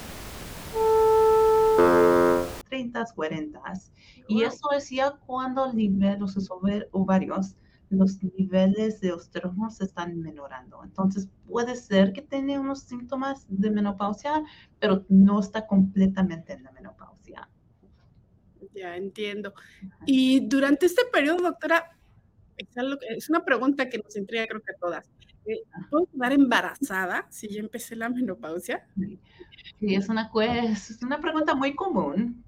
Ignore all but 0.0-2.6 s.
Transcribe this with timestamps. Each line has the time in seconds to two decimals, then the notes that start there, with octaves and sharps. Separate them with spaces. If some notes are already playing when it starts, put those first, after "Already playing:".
0.75 A4
1.78 F2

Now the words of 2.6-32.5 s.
30, 40. Y eso es ya cuando los ovarios los niveles de estrógenos están mejorando. Entonces puede ser que tenga unos síntomas de menopausia, pero no está completamente en la menopausia. Ya entiendo. Y durante este periodo, doctora, es una pregunta que nos intriga creo que a todas. Eh, ¿Puedo quedar embarazada si ya empecé la menopausia? Sí, es una, es una pregunta muy común,